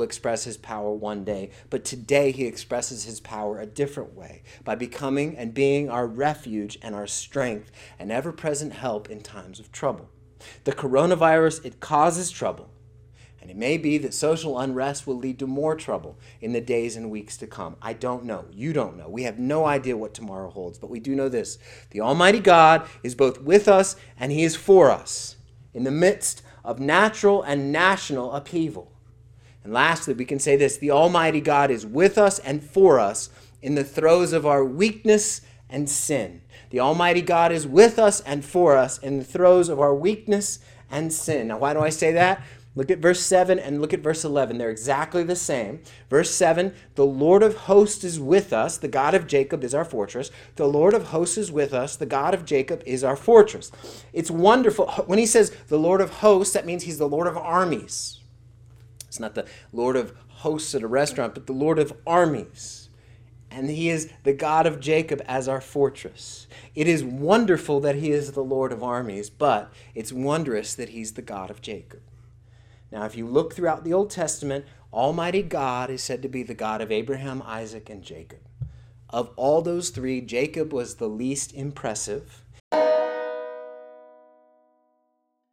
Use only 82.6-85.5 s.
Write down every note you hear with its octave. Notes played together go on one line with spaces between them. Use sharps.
B3 D#4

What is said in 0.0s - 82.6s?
express his power one day. But today he expresses his power a different way by becoming and being our refuge and our strength and ever present help in times of trouble. The coronavirus, it causes trouble. And it may be that social unrest will lead to more trouble in the days and weeks to come. I don't know. You don't know. We have no idea what tomorrow holds, but we do know this the Almighty God is both with us and He is for us in the midst of natural and national upheaval. And lastly, we can say this the Almighty God is with us and for us in the throes of our weakness and sin. The Almighty God is with us and for us in the throes of our weakness and sin. Now, why do I say that? Look at verse 7 and look at verse 11. They're exactly the same. Verse 7 The Lord of hosts is with us. The God of Jacob is our fortress. The Lord of hosts is with us. The God of Jacob is our fortress. It's wonderful. When he says the Lord of hosts, that means he's the Lord of armies. It's not the Lord of hosts at a restaurant, but the Lord of armies. And he is the God of Jacob as our fortress. It is wonderful that he is the Lord of armies, but it's wondrous that he's the God of Jacob. Now, if you look throughout the Old Testament, Almighty God is said to be the God of Abraham, Isaac, and Jacob. Of all those three, Jacob was the least impressive.